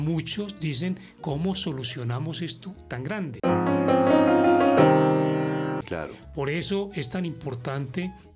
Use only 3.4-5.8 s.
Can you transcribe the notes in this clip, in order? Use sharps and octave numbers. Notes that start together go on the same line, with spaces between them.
G#2 F3 C4
C#4
C4
C#4
D#4
F4
F4
C#4
C3 D#3 G3 C4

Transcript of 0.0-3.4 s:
muchos dicen cómo solucionamos esto tan grande.